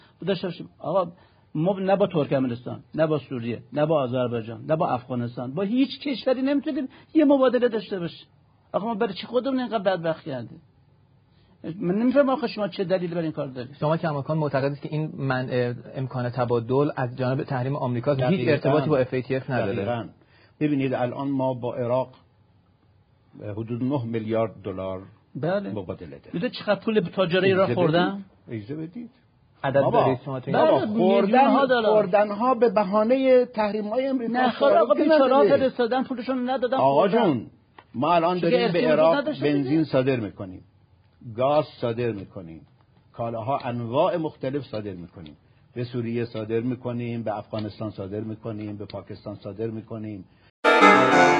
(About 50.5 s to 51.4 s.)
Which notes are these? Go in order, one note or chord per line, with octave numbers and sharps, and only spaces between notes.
B3 D4 E4 A4 A#4 D#5
G2 G#4 A4
C3
F2 D3 F3 F#5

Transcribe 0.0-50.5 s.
داشته باشیم. آقا ما نه با ترکمنستان نه با سوریه نه با آذربایجان نه با افغانستان. با هیچ کشوری نمی‌تونیم یه مبادله داشته باشیم. آقا ما برای چی خودمون اینقدر بدبخت کردیم؟ من نمیفهم آخه شما چه دلیلی برای این کار دارید. شما کماکان معتقدید که این من امکان تبادل از جانب تحریم آمریکا هیچ ارتباطی با FATF نداره. ببینید الان ما با عراق حدود 9 میلیارد دلار بله. مبادله داریم. چقدر پول تاجرای عراق خوردن؟ اجازه بدید عدد دارید شما تو خوردن ها خوردن ها به بهانه تحریم های امریکا نه خب آقا بیچاره فرستادن پولشون ندادن آقا جون ما الان داریم به عراق بنزین صادر می‌کنیم. گاز صادر می‌کنیم. کالاها انواع مختلف صادر می‌کنیم. به سوریه صادر می‌کنیم به افغانستان صادر می‌کنیم به پاکستان صادر می‌کنیم